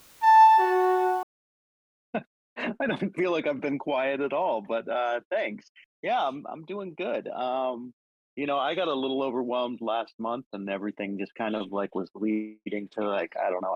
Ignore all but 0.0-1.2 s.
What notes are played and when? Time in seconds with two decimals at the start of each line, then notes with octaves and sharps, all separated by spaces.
0.23 A5
0.59 F#4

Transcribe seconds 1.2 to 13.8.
I don't feel like I've been quiet at all, but uh, thanks. Yeah, I'm I'm doing good. Um, you know, I got a little overwhelmed last month, and everything just kind of like was leading to like I don't know.